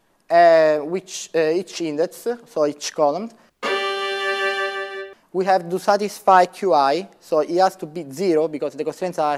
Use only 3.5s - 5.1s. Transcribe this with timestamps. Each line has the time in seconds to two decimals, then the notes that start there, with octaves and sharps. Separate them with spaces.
3.62 G4 D5